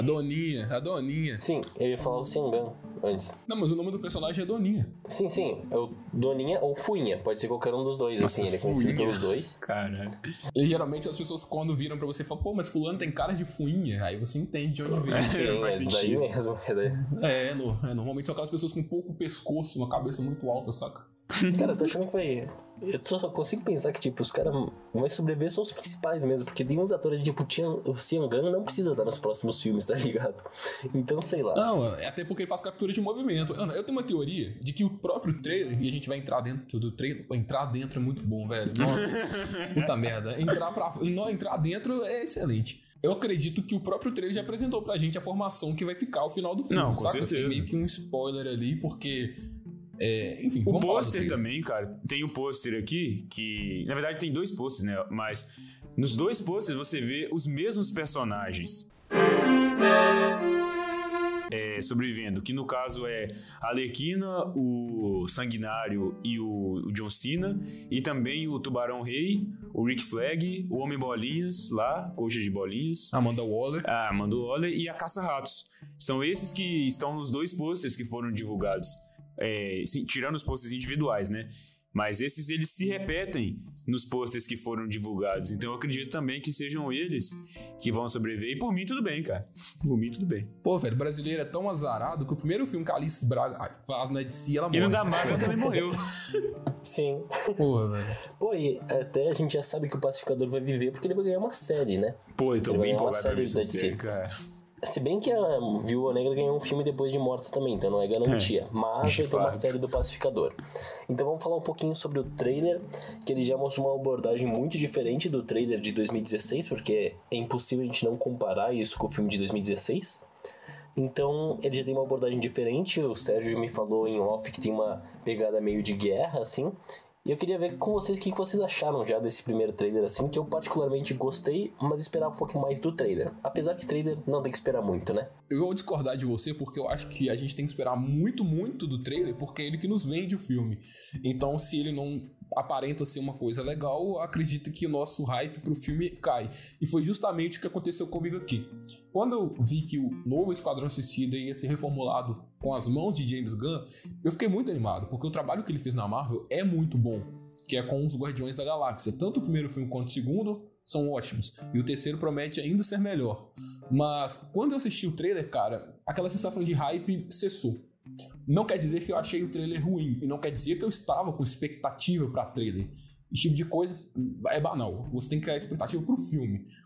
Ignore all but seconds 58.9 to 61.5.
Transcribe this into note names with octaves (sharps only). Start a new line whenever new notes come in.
D3 F3 G3 G4 G#4
C4
F#3 A3 G4 C#5 D#5 A5
F4
F4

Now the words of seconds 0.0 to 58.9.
Doninha, a Doninha. Sim, eu ia falar o Xiangan antes. Não, mas o nome do personagem é Doninha. Sim, sim, é o Doninha ou Fuinha, pode ser qualquer um dos dois, assim, ele é conhecido pelos dois. Caralho. E geralmente as pessoas quando viram pra você falam, pô, mas fulano tem cara de fuinha. Aí você entende de onde veio. Sim, Faz é daí mesmo. é daí. é, no- é, normalmente são aquelas pessoas com pouco pescoço, uma cabeça muito alta, saca? Cara, eu tô achando que vai. Eu só consigo pensar que, tipo, os caras vão sobreviver são os principais mesmo, porque tem uns atores, tipo, o Xiangan não precisa estar nos próximos filmes, tá ligado? Então, sei lá. Não, é até porque ele faz captura de movimento. Ana, eu tenho uma teoria de que o próprio trailer, e a gente vai entrar dentro do trailer. Entrar dentro é muito bom, velho. Nossa, puta merda. Entrar, pra, não, entrar dentro é excelente. Eu acredito que o próprio trailer já apresentou pra gente a formação que vai ficar ao final do filme. Não, com saca? Tem certeza. meio que um spoiler ali, porque. é, enfim, O pôster também, cara. Tem o pôster aqui, que. Na verdade, tem dois pôsteres, né? Mas Nos dois posters você vê os mesmos personagens